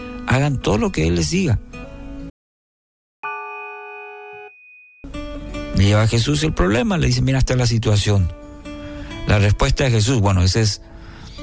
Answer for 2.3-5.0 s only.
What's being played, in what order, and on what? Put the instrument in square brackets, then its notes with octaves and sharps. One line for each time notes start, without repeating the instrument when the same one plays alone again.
[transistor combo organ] G#4 F#5 [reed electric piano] A5 D6 F#6 [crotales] D#7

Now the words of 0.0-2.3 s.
hagan todo lo que Él les diga.